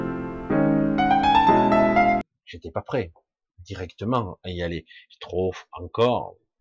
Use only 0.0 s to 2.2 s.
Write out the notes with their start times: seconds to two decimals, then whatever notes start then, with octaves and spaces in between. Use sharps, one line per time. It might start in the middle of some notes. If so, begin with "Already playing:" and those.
Already playing: C3 F3 A3 C4 E4
0.50 D#3 G#3 C#4
0.98 F#5
1.11 G5
1.23 G#5
1.35 A5
1.47 B2 G#3 C#4 E4 A5
1.72 E5
1.96 F5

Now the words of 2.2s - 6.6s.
j'étais pas prêt directement à y aller. Je trouve encore,